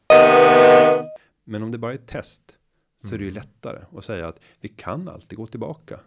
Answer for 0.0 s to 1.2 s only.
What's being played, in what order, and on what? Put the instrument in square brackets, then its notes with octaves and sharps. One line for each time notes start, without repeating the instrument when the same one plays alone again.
[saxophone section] C3 D#3 B3 [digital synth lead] D#5